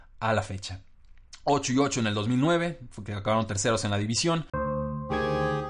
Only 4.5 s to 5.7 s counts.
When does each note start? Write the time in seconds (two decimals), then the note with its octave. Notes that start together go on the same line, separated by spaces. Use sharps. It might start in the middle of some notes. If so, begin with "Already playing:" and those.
4.54 D2 C5
5.10 D2 D#3 G4 G#4 G#6